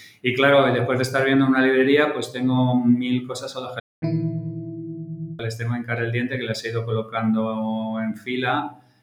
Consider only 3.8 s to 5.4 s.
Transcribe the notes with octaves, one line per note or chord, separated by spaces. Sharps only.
A#2 D#3 E3 E4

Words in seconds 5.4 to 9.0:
les tengo en cara el diente, que les he ido colocando en fila